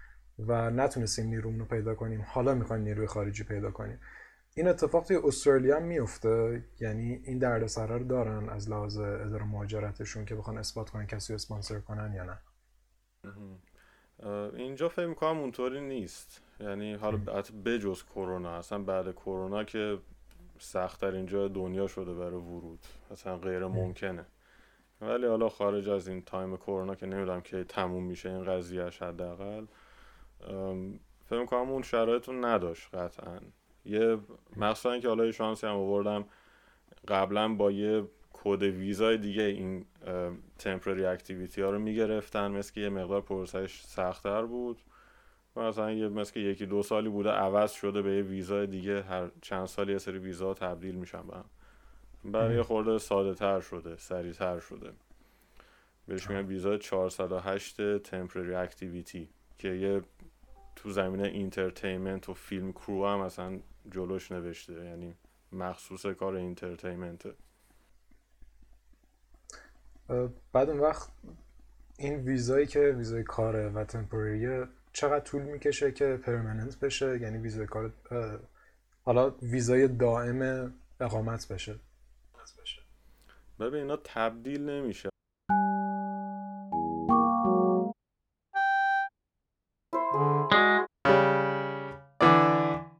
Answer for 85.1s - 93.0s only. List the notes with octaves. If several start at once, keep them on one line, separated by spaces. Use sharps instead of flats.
G3 G#5 F#6
E2 G#5
A#3 G5 C#6 D6
F#3 G#3
G5
E4 C5
D3 G#4
G#3 F#4 D5
C#3 G3
D3 E3 D4 D5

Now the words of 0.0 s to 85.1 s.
و نتونستیم نیرومون رو پیدا کنیم حالا می‌خوایم نیروی خارجی پیدا کنیم. این اتفاق توی استرالیا هم میفته یعنی این دردسرا رو دارن از لحاظ اداره مهاجرتشون که بخوان اثبات کنن کسی رو اسپانسر کنن یا نه. اینجا فکر می‌کنم اونطوری نیست. یعنی حالا بجز کرونا اصلا بعد کرونا که سختتر اینجا دنیا شده برای ورود. اصلا غیر ممکنه. ولی حالا خارج از این time کرونا که نمی‌دونم که تموم میشه این قضیهش حداقل فکر کنم اون شرایطون نداشت قطعا. یه مخصوصا که حالا شانسی هم آوردم قبلا با یه کد ویزای دیگه این temporary activity ها رو می‌گرفتن. مثل که یه مقدار پروسش سختتر بود. مثلا یه مثل که یکی دو سالی بوده عوض شده به یه ویزای دیگه هر چند سالی یه سری ویزا تبدیل میشن به هم. برای یه خورده ساده تر شده سریع تر شده. بهش میگن ویزا 408 temporary activity که یه تو زمینه entertainment و film crew هم مثلا جلوش نوشته یعنی مخصوص کار entertainment ه بعد اون وقت این ویزایی که ویزای کاره و temporary ه چقدر طول می‌کشه که permanent بشه؟ یعنی ویزای کار حالا ویزای دائم اقامت بشه. ببین اینا تبدیل نمیشه.